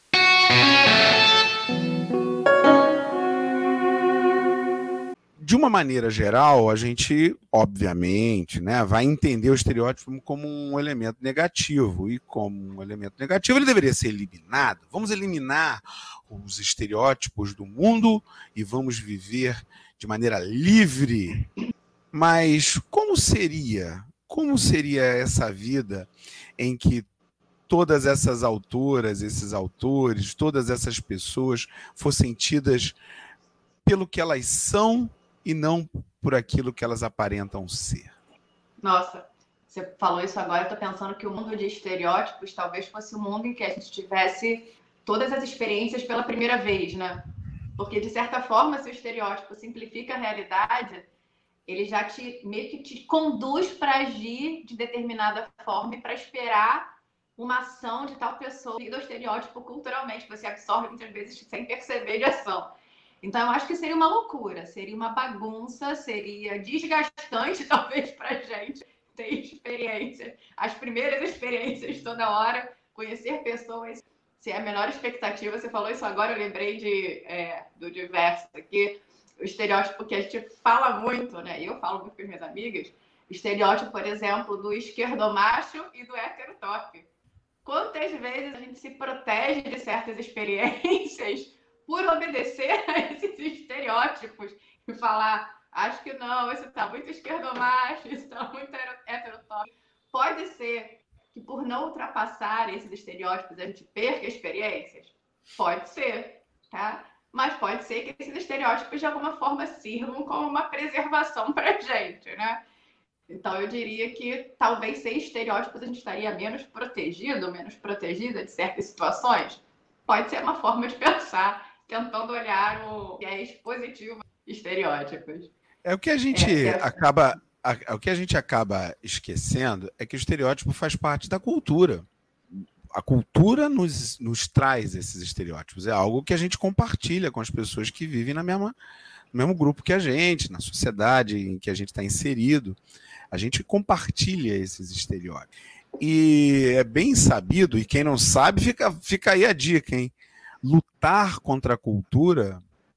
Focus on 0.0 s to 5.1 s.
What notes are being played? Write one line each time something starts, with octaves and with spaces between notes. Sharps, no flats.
F#4
B2
C#4
F#3 A3
A4
E3 F#3 B3
B3 F#4
C#5 F6
C#4 D#4
C4 F#4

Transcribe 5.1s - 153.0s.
de uma maneira geral, a gente, obviamente, né, vai entender o estereótipo como um elemento negativo. E como um elemento negativo, ele deveria ser eliminado. Vamos eliminar os estereótipos do mundo e vamos viver de maneira livre. Mas como seria como seria essa vida em que todas essas autoras, esses autores, todas essas pessoas fossem tidas pelo que elas são e não por aquilo que elas aparentam ser? Nossa, você falou isso agora, eu tô pensando que o mundo de estereótipos talvez fosse o um mundo em que a gente tivesse todas as experiências pela primeira vez, né? Porque, de certa forma, se o estereótipo simplifica a realidade, ele já te meio que te conduz para agir de determinada forma e para esperar uma ação de tal pessoa do estereótipo culturalmente, você absorve muitas vezes sem perceber de ação. Então, eu acho que seria uma loucura, seria uma bagunça, seria desgastante, talvez, para a gente ter experiência, as primeiras experiências toda hora, conhecer pessoas, se é a menor expectativa. Você falou isso agora, eu lembrei de, é, do diverso aqui o estereótipo que a gente fala muito, né? Eu falo muito com as minhas amigas, estereótipo, por exemplo, do esquerdomacho e do heterotop. Quantas vezes a gente se protege de certas experiências por obedecer a esses estereótipos e falar, acho que não, isso está muito esquerdomacho, isso está muito heterotop. Pode ser que por não ultrapassar esses estereótipos a gente perca experiências? Pode ser, tá? mas pode ser que esses estereótipos de alguma forma sirvam como uma preservação para gente, né? Então eu diria que talvez sem estereótipos a gente estaria menos protegido, menos protegida de certas situações. Pode ser uma forma de pensar, tentando olhar o que é positivo estereótipos. É o que a gente é, é... acaba, o que a gente acaba esquecendo é que o estereótipo faz parte da cultura a cultura nos, nos traz esses estereótipos. É algo que a gente compartilha com as pessoas que vivem na mesma, no mesmo grupo que a gente, na sociedade em que a gente está inserido. A gente compartilha esses estereótipos. E é bem sabido, e quem não sabe, fica, fica aí a dica, hein? Lutar contra a cultura